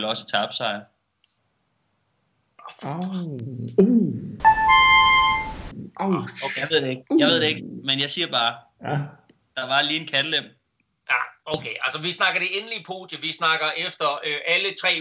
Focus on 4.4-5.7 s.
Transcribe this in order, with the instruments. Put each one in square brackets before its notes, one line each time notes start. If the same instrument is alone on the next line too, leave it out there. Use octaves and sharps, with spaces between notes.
[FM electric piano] A5
[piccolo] C6